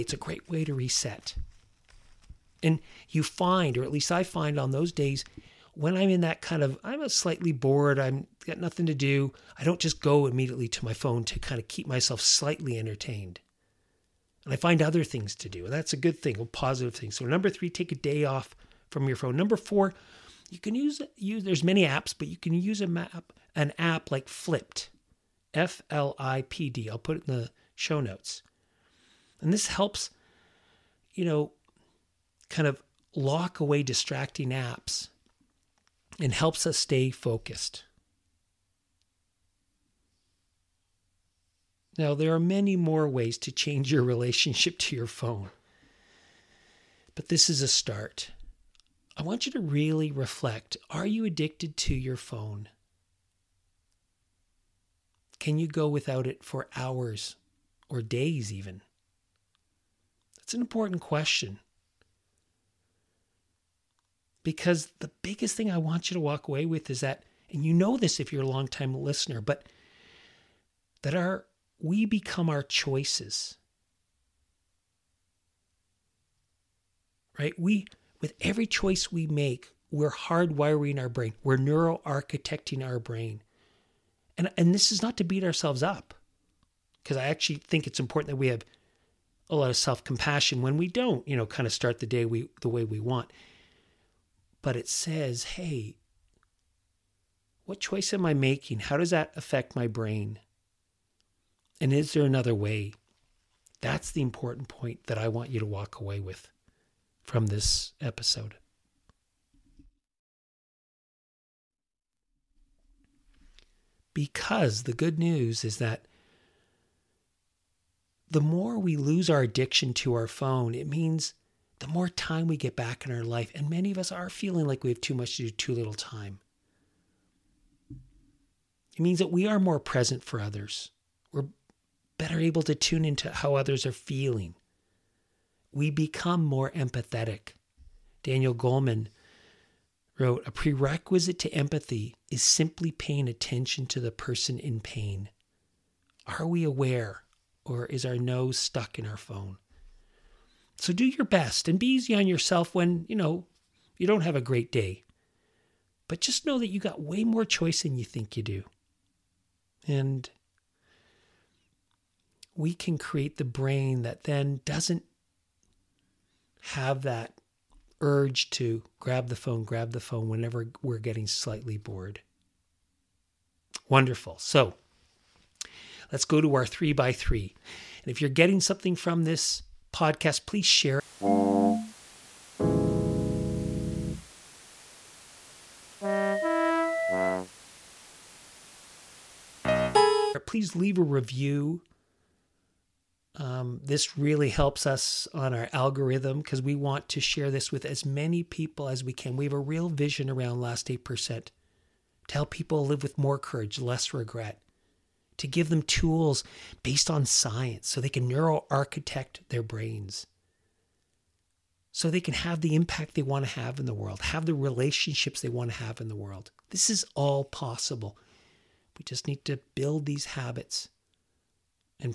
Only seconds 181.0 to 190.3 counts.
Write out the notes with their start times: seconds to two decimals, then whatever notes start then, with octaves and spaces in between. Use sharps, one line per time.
181.23 G2 A3 F5
182.60 A1 D#2 C#3 E3 F3 G#3
186.02 G3 D#5
186.43 E4
186.75 E5
187.10 F#2
189.65 B1 D#5
189.95 G#4 A4 G#5 B5